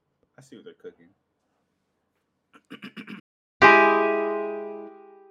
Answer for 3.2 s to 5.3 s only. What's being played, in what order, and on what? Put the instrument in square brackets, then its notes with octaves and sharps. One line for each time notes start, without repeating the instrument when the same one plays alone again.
[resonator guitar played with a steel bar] G#3 E4 G#4 [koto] G4